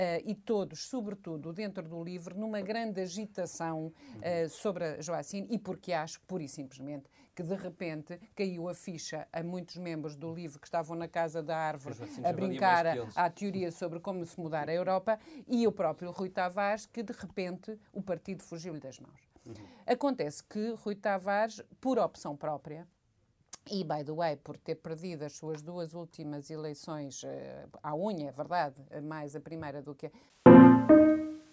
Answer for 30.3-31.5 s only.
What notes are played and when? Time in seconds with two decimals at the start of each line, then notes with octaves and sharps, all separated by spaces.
30.46 A#2 F3 C4
30.89 D#4